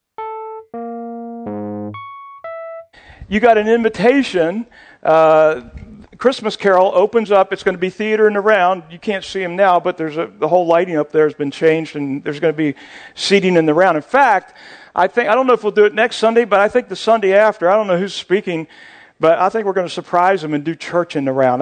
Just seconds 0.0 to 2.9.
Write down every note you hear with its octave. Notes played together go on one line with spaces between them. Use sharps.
A4
A#3
G#2
C#6
E5